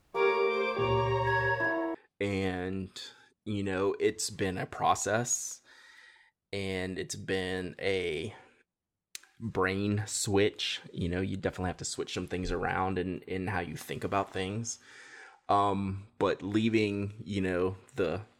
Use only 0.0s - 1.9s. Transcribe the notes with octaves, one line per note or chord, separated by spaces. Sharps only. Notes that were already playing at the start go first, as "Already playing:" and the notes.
A3 A#3 G4 A#4 C#5 D6
C5
C#2 A#2 G4 C#5 A#5
G#6
E4 F#5